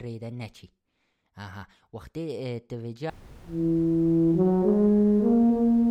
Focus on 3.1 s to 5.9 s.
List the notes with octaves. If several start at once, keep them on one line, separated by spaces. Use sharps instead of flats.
E3
F#3
G#3
A#3
A#3